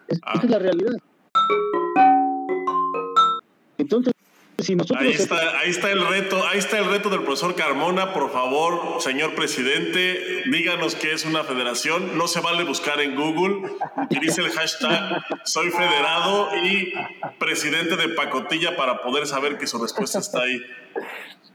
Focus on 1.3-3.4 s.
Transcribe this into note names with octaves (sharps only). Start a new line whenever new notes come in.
E6
G#4
F4
C#4
F#4
C6
A#4
E6